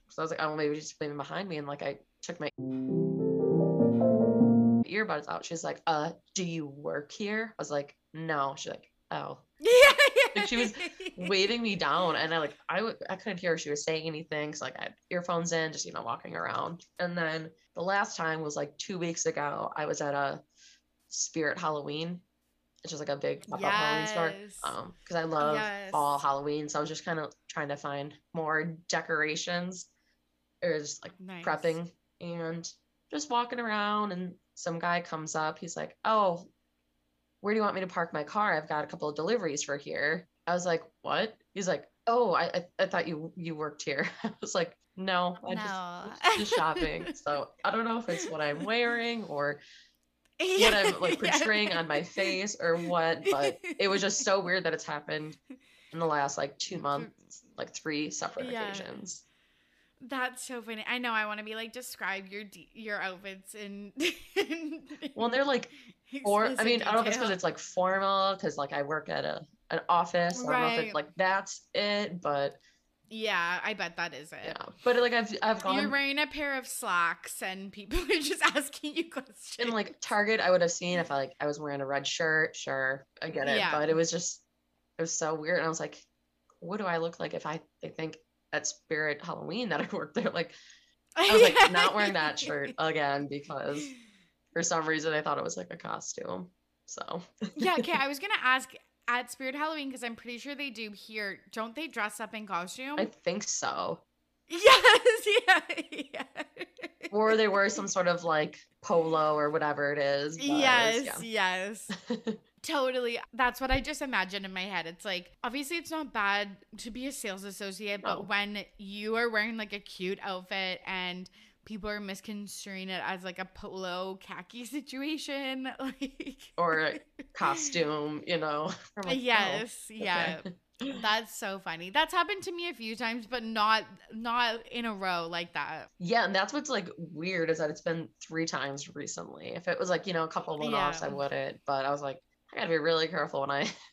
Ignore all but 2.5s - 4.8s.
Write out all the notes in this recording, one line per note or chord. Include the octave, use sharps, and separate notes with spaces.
C3
E3 G3
C3 A4
G4 A#4
E3 G3
A#4 D5
A#2 A#4 D5
C5 E5
A3
A#4 D5
A#2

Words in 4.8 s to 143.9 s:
earbuds out. She's like, uh, do you work here? I was like, no. She's like, oh yeah, Like, she was waving me down and I like I w- I couldn't hear if she was saying anything so like I had earphones in just you know walking around. And then the last time was like two weeks ago I was at a Spirit Halloween which just like a big pop-up Halloween store. Um because I love Yes. fall Halloween so I was just kind of trying to find more decorations or just like Nice. prepping and just walking around and some guy comes up. He's like oh where do you want me to park my car? I've got a couple of deliveries for here. I was like what? He's like oh i i, I thought you you worked here. I was like no i no. just just shopping. So i don't know if it's what i'm wearing or what i'm like portraying on my face or what but it was just so weird that it's happened in the last like two months like three separate Yeah. occasions That's so funny. I know. I want to be like describe your de- your outfits and, in well and they're like or I mean, I don't know if it's because it's like formal, because like I work at a an office. I don't know if Right. it like that's it, but Yeah, I bet that is it. yeah. But like I've I've You're wearing a pair of slacks, and people are just asking you questions. in like Target. I would have seen if I like I was wearing a red shirt. Sure, I get it. Yeah. But it was just it was so weird, and I was like, what do I look like if I they think at Spirit Halloween that I worked there? Like I was like not wearing that shirt again because for some reason I thought it was like a costume. So yeah, okay. I was gonna ask at Spirit Halloween because I'm pretty sure they do here. Don't they dress up in costume? I think so. yes, yeah, yeah. or they wear some sort of like polo or whatever it is. but yes, yeah. yes. Totally. That's what I just imagined in my head. It's like, obviously, it's not bad to be a sales associate, No. but when you are wearing like a cute outfit and people are misconstruing it as like a polo khaki situation, like, or a costume, you know. Like, oh, yes, yeah. okay. That's so funny. That's happened to me a few times, but not not in a row like that. Yeah, and that's what's like weird is that it's been three times recently. If it was like, you know, a couple of one offs, I wouldn't. But I was like, I gotta be really careful when I